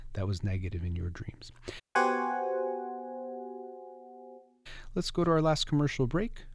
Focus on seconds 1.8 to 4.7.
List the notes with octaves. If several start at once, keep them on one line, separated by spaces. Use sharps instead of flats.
B3 F#4 G4 C5 F#5 G#5